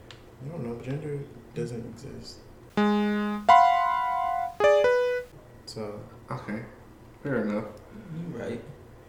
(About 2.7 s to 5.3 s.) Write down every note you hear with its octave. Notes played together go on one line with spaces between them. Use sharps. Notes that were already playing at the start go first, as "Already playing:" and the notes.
G#3
F5 F#5 B5 C6
G#4 D5
B4